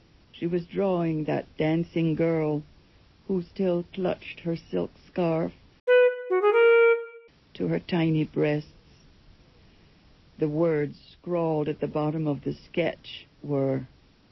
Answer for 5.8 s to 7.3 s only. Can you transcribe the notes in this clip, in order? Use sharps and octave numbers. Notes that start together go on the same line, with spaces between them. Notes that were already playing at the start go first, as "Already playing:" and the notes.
B4
F#4
G#4
A#4